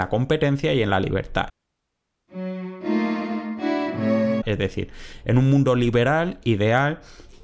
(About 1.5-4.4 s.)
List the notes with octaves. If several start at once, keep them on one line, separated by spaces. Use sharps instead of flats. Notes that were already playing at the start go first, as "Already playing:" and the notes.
F#3
A3 A#3 D#4 F4
D4 E4 F#4
A2 C3 A3 C#5